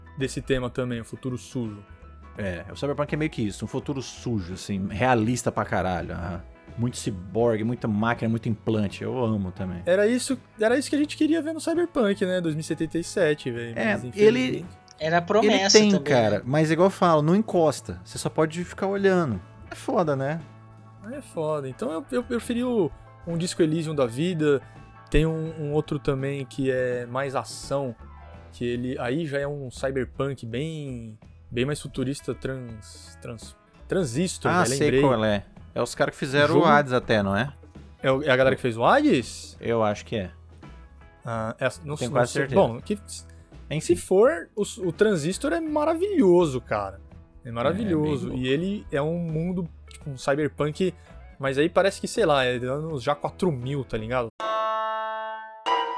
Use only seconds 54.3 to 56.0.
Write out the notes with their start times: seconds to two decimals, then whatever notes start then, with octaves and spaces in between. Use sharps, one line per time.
54.40 A3
55.66 A#4 G5 B5